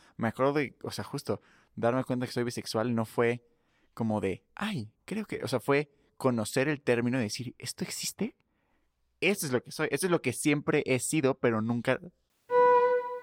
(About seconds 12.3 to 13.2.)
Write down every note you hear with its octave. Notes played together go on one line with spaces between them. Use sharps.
B4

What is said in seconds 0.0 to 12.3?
Me acuerdo de, o sea, justo darme cuenta que soy bisexual no fue como de, ay, creo que, o sea, fue conocer el término y decir, ¿esto existe? Eso es lo que soy, eso es lo que siempre he sido, pero nunca